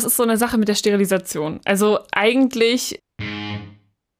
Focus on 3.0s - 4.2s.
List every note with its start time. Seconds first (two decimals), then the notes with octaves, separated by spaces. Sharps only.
3.20 G#2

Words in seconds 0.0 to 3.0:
ist so eine Sache mit der Sterilisation. Also eigentlich